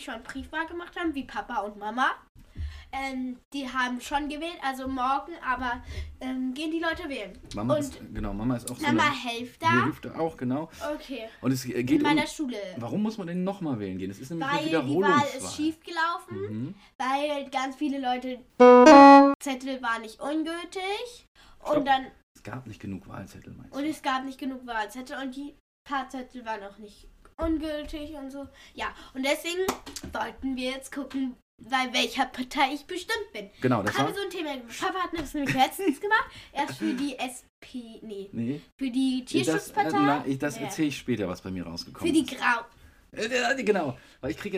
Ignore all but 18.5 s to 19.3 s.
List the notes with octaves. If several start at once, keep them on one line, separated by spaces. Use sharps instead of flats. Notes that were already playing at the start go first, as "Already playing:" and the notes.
B3
D#4
C#4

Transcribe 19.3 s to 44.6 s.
Zettel waren nicht ungültig Stopp. und dann Es gab nicht genug Wahlzettel, meinst du? und es gab nicht genug Wahlzettel und die paar Zettel waren auch nicht ungültig und so. Ja, und deswegen wollten wir jetzt gucken, bei welcher Partei ich bestimmt bin. Genau, das Haben wir so ein Thema. Papa hat das nämlich letztens gemacht. Erst für die SP, nee, Nee, für die das, Tierschutzpartei. äh, na, ich, das Ja. erzähle ich später, was bei mir Für rausgekommen die ist. Grau. Äh, äh, Genau, weil ich kriege